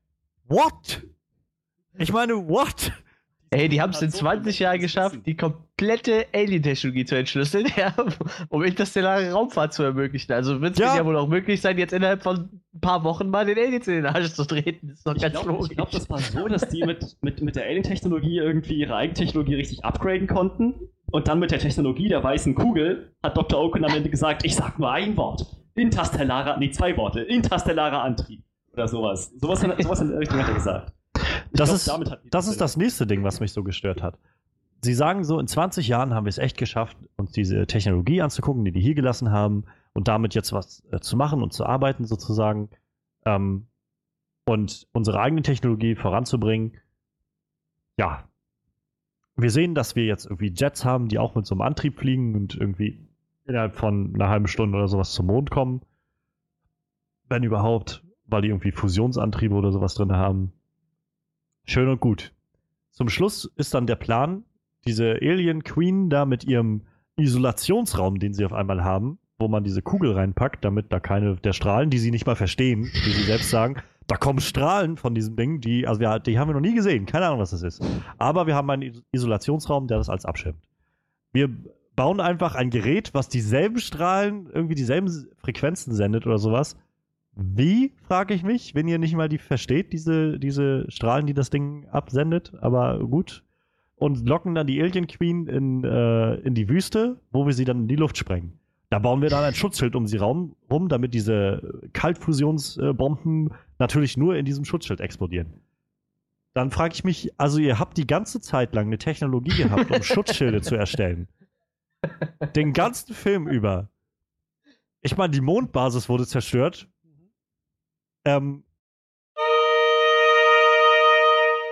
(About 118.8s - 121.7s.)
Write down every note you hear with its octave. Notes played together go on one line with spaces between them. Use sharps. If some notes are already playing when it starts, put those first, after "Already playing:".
A#4 D#5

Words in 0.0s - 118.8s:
What? Ich meine, what? Ey, die haben es in so 20 viel Jahren geschafft, die komplette Alien-Technologie zu entschlüsseln, ja, um interstellare Raumfahrt zu ermöglichen. Also wird es Ja. ja wohl auch möglich sein, jetzt innerhalb von ein paar Wochen mal den Aliens in den Arsch zu treten. Das ist doch ich ganz glaube, logisch. glaub, das war so, dass die mit, mit, mit der Alien-Technologie irgendwie ihre Eigentechnologie richtig upgraden konnten. Und dann mit der Technologie der weißen Kugel hat Dr. Oken am Ende gesagt, ich sag nur ein Wort. Interstellarer, nee, zwei Worte. Interstellarer Antrieb. Oder sowas. Sowas, in- sowas in der Richtung hat er gesagt. Ich Das glaub, ist- damit hat Das ist das nächste Ding, was mich so gestört hat. Sie sagen so, in 20 Jahren haben wir es echt geschafft, uns diese Technologie anzugucken, die die hier gelassen haben und damit jetzt was äh, zu machen und zu arbeiten sozusagen ähm, und unsere eigene Technologie voranzubringen. Ja, wir sehen, dass wir jetzt irgendwie Jets haben, die auch mit so einem Antrieb fliegen und irgendwie innerhalb von einer halben Stunde oder sowas zum Mond kommen. Wenn überhaupt, weil die irgendwie Fusionsantriebe oder sowas drin haben. Schön und gut. Zum Schluss ist dann der Plan, diese Alien Queen da mit ihrem Isolationsraum, den sie auf einmal haben, wo man diese Kugel reinpackt, damit da keine der Strahlen, die sie nicht mal verstehen, wie sie selbst sagen, da kommen Strahlen von diesem Ding, die, also wir, die haben wir noch nie gesehen, keine Ahnung, was das ist. Aber wir haben einen Is- Isolationsraum, der das als abschirmt. Wir bauen einfach ein Gerät, was dieselben Strahlen, irgendwie dieselben Frequenzen sendet oder sowas. Wie, frage ich mich, wenn ihr nicht mal die versteht, diese, diese Strahlen, die das Ding absendet, aber gut. Und locken dann die Alien Queen in, äh, in die Wüste, wo wir sie dann in die Luft sprengen. Da bauen wir dann ein Schutzschild um sie rum, damit diese Kaltfusionsbomben natürlich nur in diesem Schutzschild explodieren. Dann frage ich mich, also ihr habt die ganze Zeit lang eine Technologie gehabt, um Schutzschilde zu erstellen. Den ganzen Film über. Ich meine, die Mondbasis wurde zerstört. Ähm,